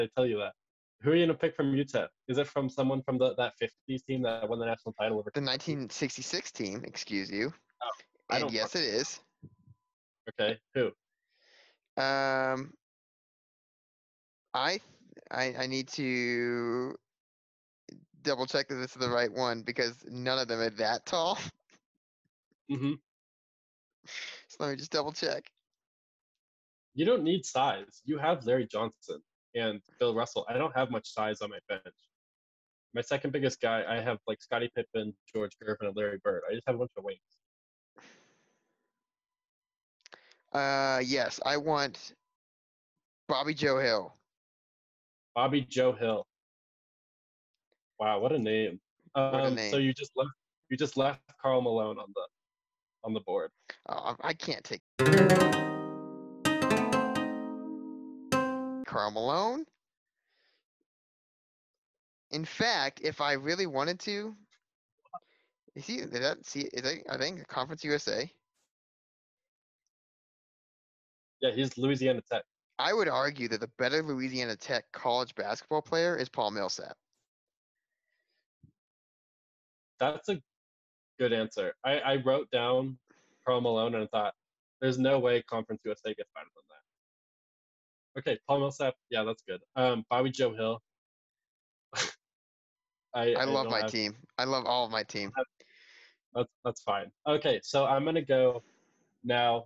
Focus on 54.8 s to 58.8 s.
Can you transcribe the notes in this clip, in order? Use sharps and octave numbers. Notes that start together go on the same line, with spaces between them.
C3
D#3
F#3 G3
F#3
C4 D#4
D#4
D#4
C4
A3
B3
C4
D#4
C4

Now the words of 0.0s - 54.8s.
I tell you that? Who are you gonna pick from UTEP? Is it from someone from the that 50s team that won the national title over? The 1966 team, excuse you. Oh, I And yes, it is. Okay, who? Um, I, I, I need to double check that this is the right one because none of them are that tall. Mm-hmm. So let me just double check. You don't need size. You have Larry Johnson and Bill Russell. I don't have much size on my bench. My second biggest guy, I have like Scottie Pippen, George Gervin, and Larry Bird. I just have a bunch of wings. Uh, yes, I want Bobby Joe Hill. Bobby Joe Hill. Wow, what a name. Um, a So you just left you just left Karl Malone on the on the board. Uh, I can't take